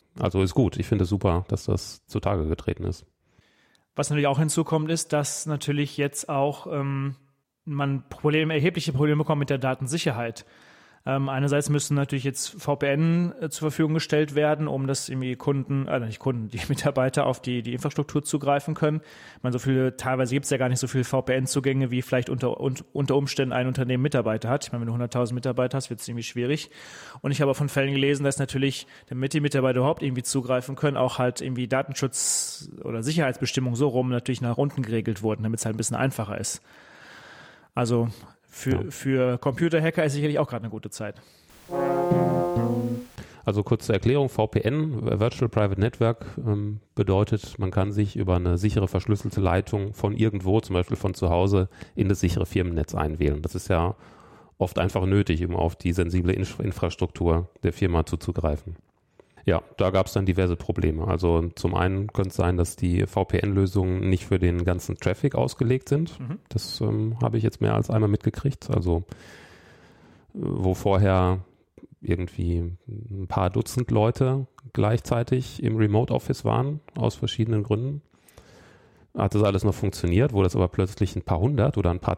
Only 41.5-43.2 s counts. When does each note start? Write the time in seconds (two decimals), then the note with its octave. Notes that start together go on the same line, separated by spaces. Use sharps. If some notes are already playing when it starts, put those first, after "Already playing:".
41.71 C#3 F3
42.11 F2 C3 E3 F#3
42.56 A#2 B3